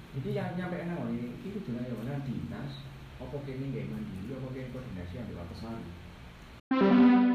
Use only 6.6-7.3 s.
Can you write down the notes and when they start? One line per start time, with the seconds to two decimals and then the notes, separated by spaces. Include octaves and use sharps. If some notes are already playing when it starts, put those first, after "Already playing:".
6.71 C4
6.81 G3
6.91 B3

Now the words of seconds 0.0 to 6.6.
Jadi yang nyampe nang ngene iki kudu nang mana dinas. Apa kene nggak mandiri apa kene koordinasi ambil atasan